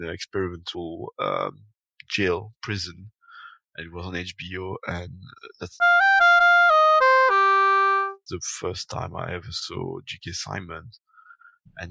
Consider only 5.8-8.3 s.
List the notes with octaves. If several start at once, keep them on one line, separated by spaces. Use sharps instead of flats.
F5
G5
F5
F5
D#5
C5
G4